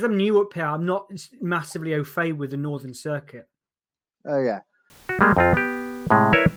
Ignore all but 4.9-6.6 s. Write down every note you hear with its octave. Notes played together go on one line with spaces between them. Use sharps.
F#4
G3 G#3 A#3
F2 C4 F4
B3 G4
A2 C3 G#3
E4 A#4 B4 C#5 D5 E5